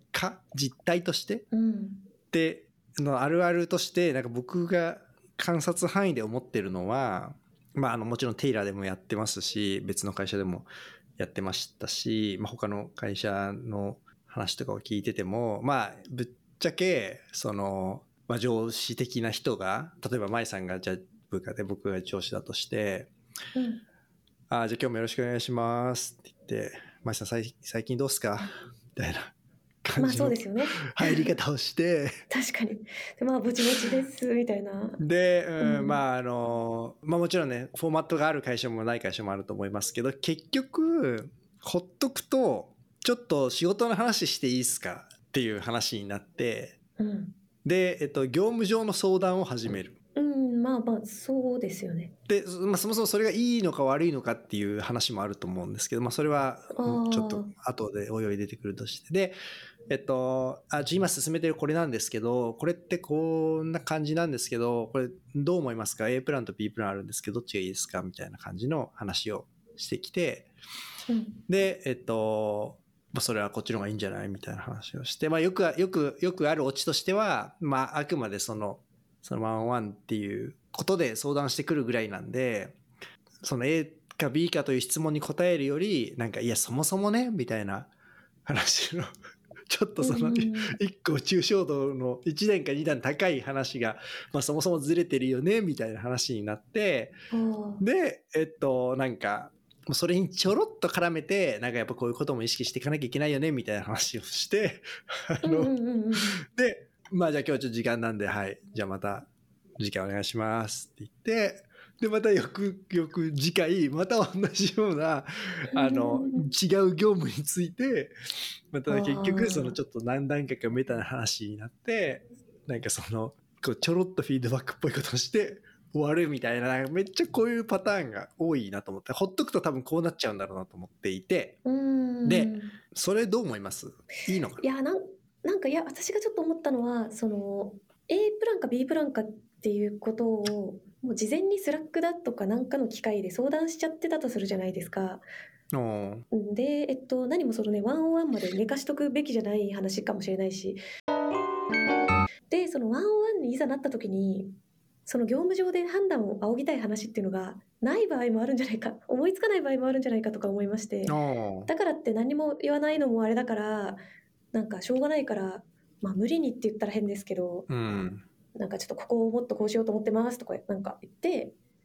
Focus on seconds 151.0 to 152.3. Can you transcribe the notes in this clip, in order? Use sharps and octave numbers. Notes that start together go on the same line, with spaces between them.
D4 B4 D#5 E5 A#5
F#4 G4 C6
A3 D4 G6 C#7
C#4 D4 F#4 A#4 C#5 F#5
F#2 G3 A5 D#6 E6 C#7